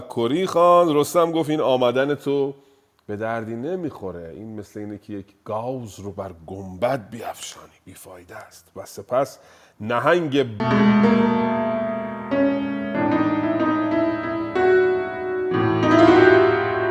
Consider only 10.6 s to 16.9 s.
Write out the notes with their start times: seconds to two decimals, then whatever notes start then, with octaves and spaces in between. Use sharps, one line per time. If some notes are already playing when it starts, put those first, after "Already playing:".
Already playing: B2 A3
10.71 G#3
11.03 A#3
12.31 C#4
12.94 A2 E3 D4
13.11 D#4
13.43 E4
13.60 D#4
13.91 E4
14.23 E4
14.55 F#4
15.51 A2 E3
15.83 D#4
15.91 E4
15.99 F4
16.07 F#4
16.16 G4